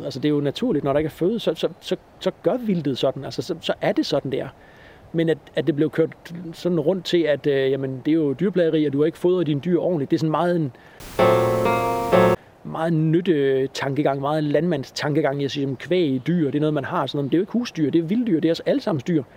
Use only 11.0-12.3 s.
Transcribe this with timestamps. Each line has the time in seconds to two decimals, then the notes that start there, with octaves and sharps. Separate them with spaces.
11.19 A#2 F#3 A3 C4
11.65 A#3
12.12 A#2 F#3 A3 C4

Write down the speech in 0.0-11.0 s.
Altså, det er jo naturligt, når der ikke er føde, så, så, så, så gør vildtet sådan. Altså, så, så er det sådan, det er. Men at, at det blev kørt sådan rundt til, at øh, jamen, det er jo dyrplageri, og du har ikke fodret dine dyr ordentligt. Det er sådan meget en,